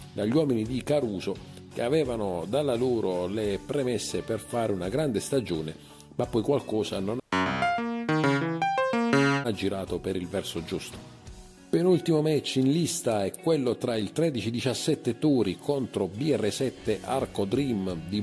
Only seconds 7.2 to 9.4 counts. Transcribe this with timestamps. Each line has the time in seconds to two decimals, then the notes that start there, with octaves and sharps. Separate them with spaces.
7.32 F#2
7.46 C2
7.62 F5
7.78 A#3
8.09 D#3
8.24 C#3
8.41 E3
8.62 G5
8.78 C5
8.93 A#3
9.13 C#3